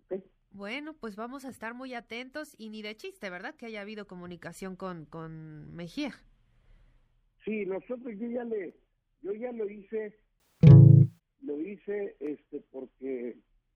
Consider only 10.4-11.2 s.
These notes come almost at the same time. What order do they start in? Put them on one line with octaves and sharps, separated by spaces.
E3 C#3 A2